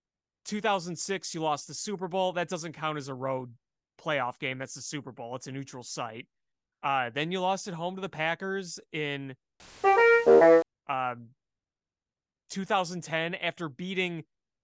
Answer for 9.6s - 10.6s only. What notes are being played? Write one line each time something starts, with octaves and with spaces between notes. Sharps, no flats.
G4
A#4
D#2
E3